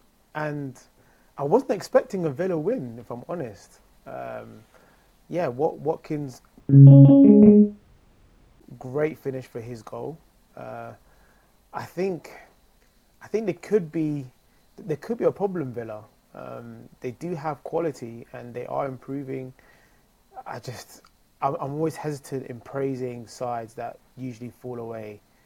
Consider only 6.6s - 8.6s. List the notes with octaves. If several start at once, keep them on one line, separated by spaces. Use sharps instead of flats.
C#3
C#4
C#4
G#3
G#3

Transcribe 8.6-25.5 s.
great finish for his goal. Uh, I think, I think there could be, there could be a problem. Villa, um, they do have quality and they are improving. I just, I'm, always hesitant in praising sides that usually fall away